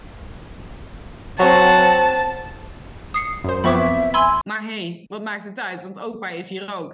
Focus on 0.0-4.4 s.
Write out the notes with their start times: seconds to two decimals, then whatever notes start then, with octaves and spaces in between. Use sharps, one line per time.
1.39 F#3 C4 F#5 A5
3.14 D#6 C7 C#7
3.44 F#2 C5
3.64 F3 B3 C4 E5 B5 C#6 D6
4.14 G#5 B5 C6 E6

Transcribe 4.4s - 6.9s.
Maar hey, wat maakt het uit? Want opa is hier ook.